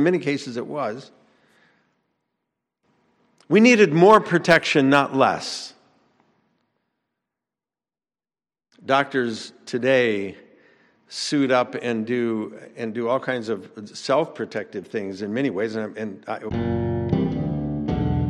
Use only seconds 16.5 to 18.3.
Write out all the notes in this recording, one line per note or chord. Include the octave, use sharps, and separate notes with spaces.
F#1 A#2
D#3 E3 G3 C4
D2
B1 E2 B2 D3